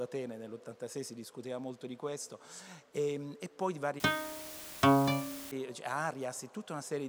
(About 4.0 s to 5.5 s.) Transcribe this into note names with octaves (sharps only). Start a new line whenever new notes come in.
D#4
C#3
D5